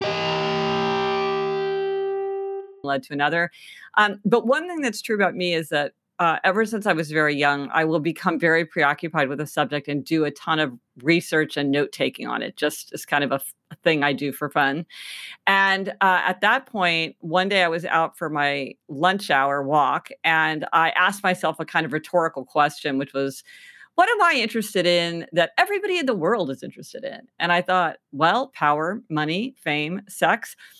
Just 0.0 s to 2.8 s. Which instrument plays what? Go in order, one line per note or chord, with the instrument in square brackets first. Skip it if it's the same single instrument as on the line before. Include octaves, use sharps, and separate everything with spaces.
[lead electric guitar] G4 D#5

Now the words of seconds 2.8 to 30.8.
led to another. Um, but one thing that's true about me is that uh, ever since I was very young, I will become very preoccupied with a subject and do a ton of research and note taking on it, just as kind of a, a thing I do for fun. And uh, at that point, one day I was out for my lunch hour walk, and I asked myself a kind of rhetorical question, which was, what am I interested in that everybody in the world is interested in? And I thought, well, power, money, fame, sex.